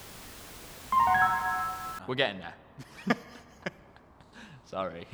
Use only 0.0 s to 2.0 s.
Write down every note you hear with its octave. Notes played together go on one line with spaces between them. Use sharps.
C6
A#5
F#5
G#6
E6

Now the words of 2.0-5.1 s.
We're getting there. Sorry.